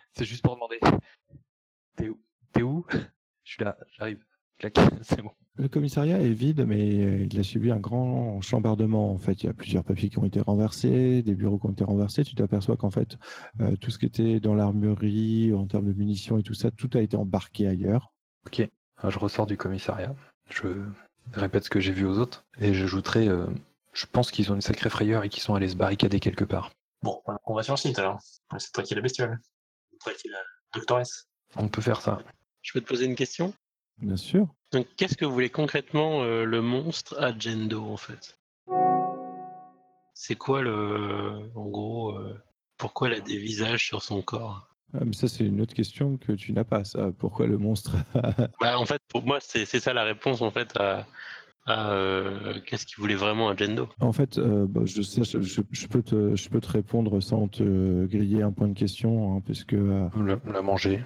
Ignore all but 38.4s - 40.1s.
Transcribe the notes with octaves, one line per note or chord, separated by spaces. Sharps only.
C3 D#3 F#3 C4 F#4